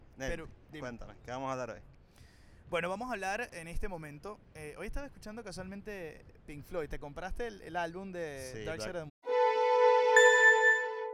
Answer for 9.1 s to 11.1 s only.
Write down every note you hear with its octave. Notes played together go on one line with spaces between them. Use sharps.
A4 B4
A6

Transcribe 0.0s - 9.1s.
Nel, Pero, cuéntame, ¿qué vamos a hablar hoy? Bueno, vamos a hablar en este momento. eh, hoy estaba escuchando casualmente Pink Floyd. ¿Te compraste el, el álbum de Sí, Dark Side of the Moon?